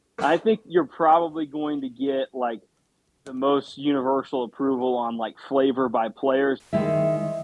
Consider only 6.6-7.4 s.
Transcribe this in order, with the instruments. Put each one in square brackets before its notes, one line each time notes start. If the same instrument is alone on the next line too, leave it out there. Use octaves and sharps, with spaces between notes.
[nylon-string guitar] D#3 G#3 E4 E5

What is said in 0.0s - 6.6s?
I think you're probably going to get like the most universal approval on like flavor by players.